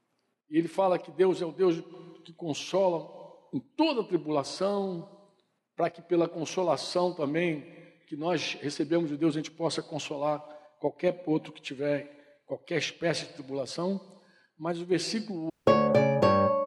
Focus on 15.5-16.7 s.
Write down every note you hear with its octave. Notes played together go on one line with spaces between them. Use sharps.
D2 C#5
C#3 D5
G2 C#5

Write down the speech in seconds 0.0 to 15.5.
E ele fala que Deus é o Deus que consola em toda tribulação, para que pela consolação também que nós recebemos de Deus a gente possa consolar qualquer outro que tiver qualquer espécie de tribulação, mas o versículo